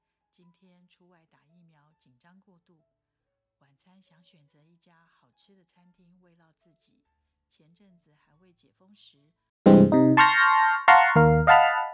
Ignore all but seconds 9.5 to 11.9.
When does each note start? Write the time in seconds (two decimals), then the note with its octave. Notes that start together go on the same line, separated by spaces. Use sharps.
9.66 G2 C3 E3 G#3 C4
9.92 C3 D#4
10.17 A5 C6 C#6 F6 G6 A#6
10.88 F5 F#5 A5 A#5 C6 C#6
11.16 D#2 A#4 F5
11.47 D#5 F5 F#5 A5 B5 F6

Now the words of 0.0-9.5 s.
今天出外打疫苗，紧张过度。晚餐想选择一家好吃的餐厅慰劳自己。前阵子还未解封时，